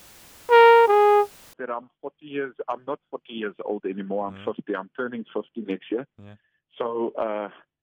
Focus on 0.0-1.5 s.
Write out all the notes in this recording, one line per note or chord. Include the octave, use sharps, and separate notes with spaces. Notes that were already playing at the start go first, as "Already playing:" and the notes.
A#4
G#4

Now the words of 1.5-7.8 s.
that I'm 40 years I'm not 40 years old anymore. I'm Mhm. 50. I'm turning 50 next year. Yeah. So uh